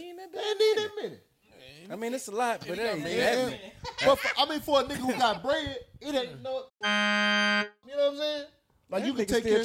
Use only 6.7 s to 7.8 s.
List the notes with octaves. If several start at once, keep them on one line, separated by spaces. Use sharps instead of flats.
G#3 G6